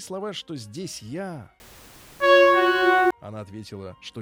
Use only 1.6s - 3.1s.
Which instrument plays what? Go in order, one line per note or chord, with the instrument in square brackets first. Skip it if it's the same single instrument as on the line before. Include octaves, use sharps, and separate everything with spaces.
[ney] F4 [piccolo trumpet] C#5
[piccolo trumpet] F#4